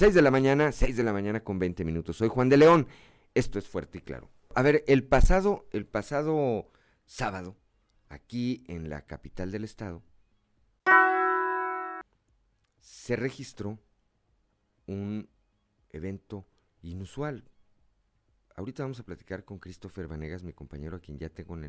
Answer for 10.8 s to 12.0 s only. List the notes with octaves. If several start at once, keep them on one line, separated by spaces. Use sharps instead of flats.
E4 F#4